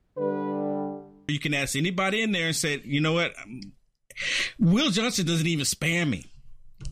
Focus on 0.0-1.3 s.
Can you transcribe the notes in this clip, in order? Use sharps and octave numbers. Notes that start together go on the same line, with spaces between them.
D3 G3 B4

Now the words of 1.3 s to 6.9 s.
You can ask anybody in there and say, you know what, Will Johnson doesn't even spam me.